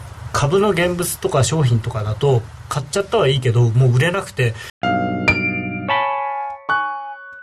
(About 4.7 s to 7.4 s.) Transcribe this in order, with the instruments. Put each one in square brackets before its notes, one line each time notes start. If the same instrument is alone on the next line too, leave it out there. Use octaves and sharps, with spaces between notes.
[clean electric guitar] B1 G2 [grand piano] F5
[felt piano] D7
[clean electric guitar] C#5 A5 B5 [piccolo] G#5
[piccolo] G#5 [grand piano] C#6 F#6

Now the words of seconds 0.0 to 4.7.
株の現物とか商品とかだと買っちゃったはいいけどもう売れなくて